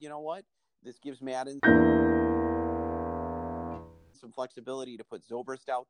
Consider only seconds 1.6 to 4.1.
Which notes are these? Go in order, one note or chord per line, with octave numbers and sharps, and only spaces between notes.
E2 A#3 D4 E4 G6 A#6